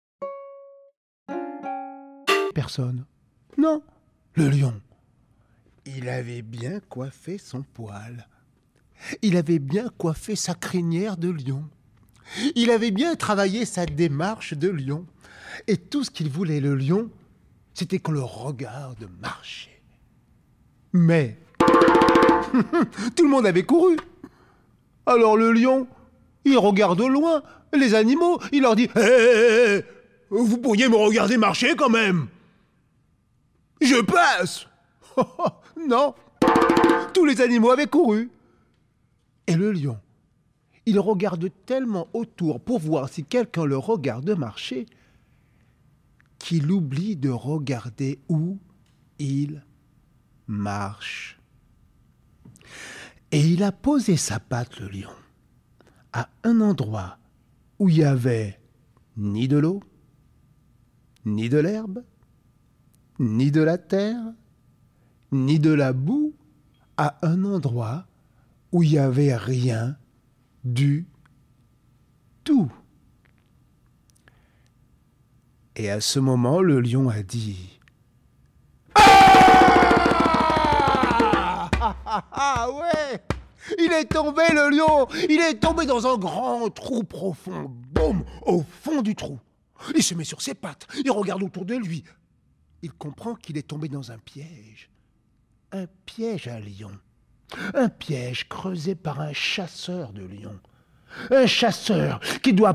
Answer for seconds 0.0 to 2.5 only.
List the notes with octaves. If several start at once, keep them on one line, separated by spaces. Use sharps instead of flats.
C#5
C#4 D4 F4
C#4 G5
D#4 G4 A4 F5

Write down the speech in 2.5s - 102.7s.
personne. Non, le lion, il avait bien coiffé son poil. Il avait bien coiffé sa crinière de lion. Il avait bien travaillé sa démarche de lion. Et tout ce qu'il voulait, le lion, c'était qu'on le regarde marcher. Mais tout le monde avait couru. Alors le lion, il regarde loin les animaux, il leur dit Hé, hé, hé, vous pourriez me regarder marcher quand même. Je passe. Non, tous les animaux avaient couru. Et le lion, il regarde tellement autour pour voir si quelqu'un le regarde marcher qu'il oublie de regarder où il marche. Et il a posé sa patte, le lion, à un endroit où il y avait ni de l'eau, ni de l'herbe, ni de la terre, ni de la boue, à un endroit où il n'y avait rien du tout. Et à ce moment, le lion a dit Ah Ah, ah, ouais Il est tombé, le lion Il est tombé dans un grand trou profond. Boum Au fond du trou. Il se met sur ses pattes. Il regarde autour de lui. Il comprend qu'il est tombé dans un piège. Un piège à lion. Un piège creusé par un chasseur de lions. Un chasseur qui doit